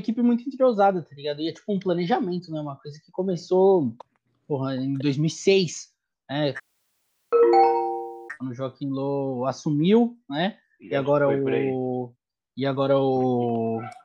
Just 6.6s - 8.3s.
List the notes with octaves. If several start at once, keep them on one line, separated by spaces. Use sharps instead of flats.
A#4
F4
G5
A#5